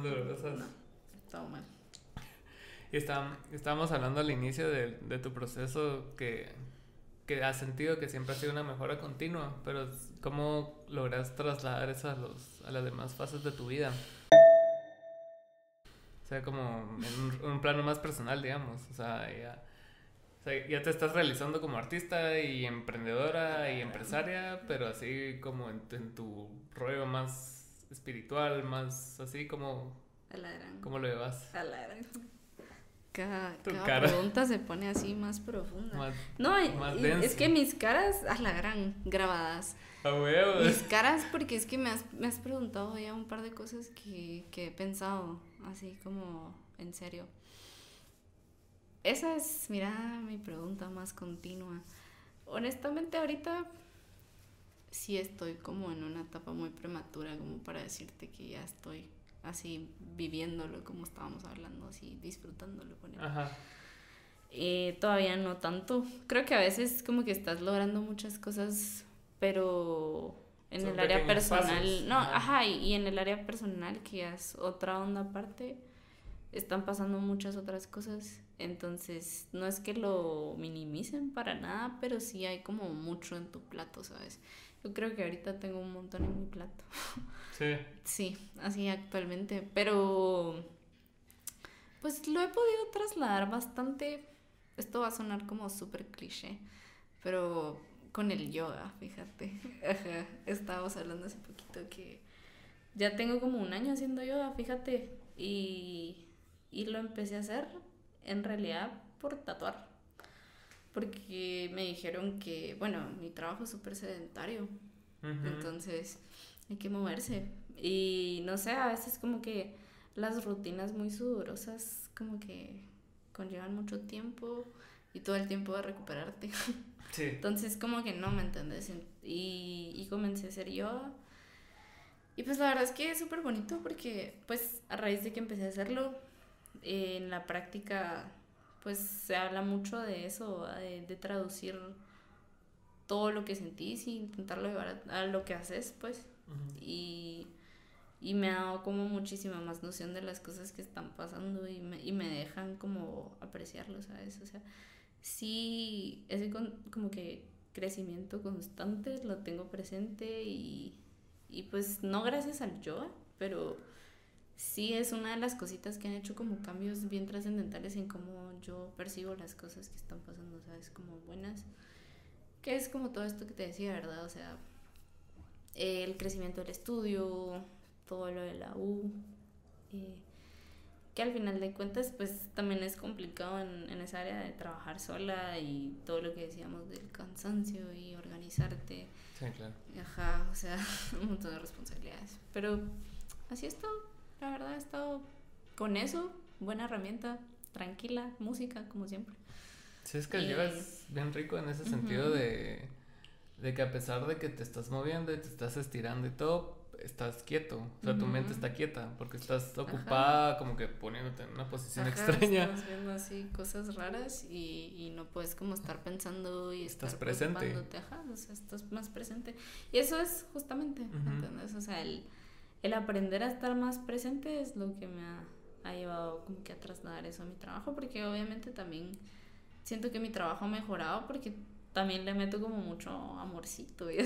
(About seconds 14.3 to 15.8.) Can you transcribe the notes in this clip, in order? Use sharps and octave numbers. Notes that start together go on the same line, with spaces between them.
E5